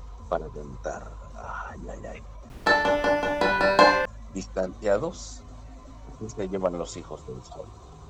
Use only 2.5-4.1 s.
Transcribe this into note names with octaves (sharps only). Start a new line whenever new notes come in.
D4 A4
D4
D4
D4
G3 B4
G3
D4 C5